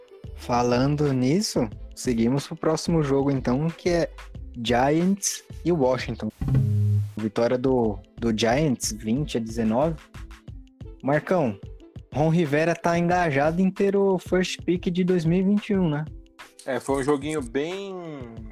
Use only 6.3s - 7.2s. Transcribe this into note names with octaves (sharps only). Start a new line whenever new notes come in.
C#3
C3
G#2